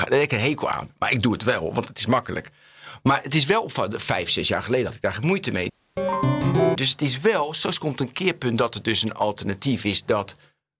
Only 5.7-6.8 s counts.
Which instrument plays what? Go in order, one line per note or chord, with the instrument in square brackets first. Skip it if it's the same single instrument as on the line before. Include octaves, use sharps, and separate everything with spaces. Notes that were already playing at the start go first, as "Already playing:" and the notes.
[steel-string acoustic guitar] G3 [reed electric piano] C#5
[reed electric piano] A#5 C6
[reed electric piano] C3 [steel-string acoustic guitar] D4
[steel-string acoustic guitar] C#3 F3
[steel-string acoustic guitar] D#3 E3 [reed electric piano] F#4 G4 E5